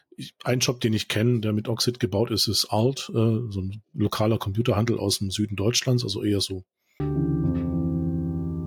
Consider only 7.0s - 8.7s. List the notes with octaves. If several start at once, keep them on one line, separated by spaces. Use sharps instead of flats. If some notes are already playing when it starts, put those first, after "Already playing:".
Already playing: D2 G4
C#3 E3
F2
E3